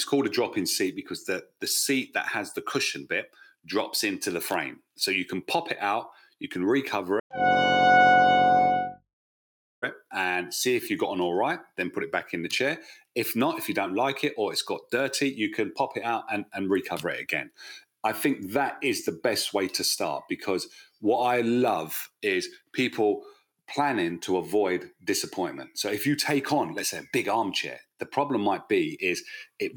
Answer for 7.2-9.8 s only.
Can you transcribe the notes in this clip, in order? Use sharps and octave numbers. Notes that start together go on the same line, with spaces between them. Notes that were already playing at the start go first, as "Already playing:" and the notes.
F#1 D3 C5 F#5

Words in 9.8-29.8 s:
it and see if you got on all right, then put it back in the chair. If not, if you don't like it or it's got dirty, you can pop it out and, and recover it again. I think that is the best way to start because what I love is people planning to avoid disappointment. So if you take on, let's say, a big armchair, the problem might be is it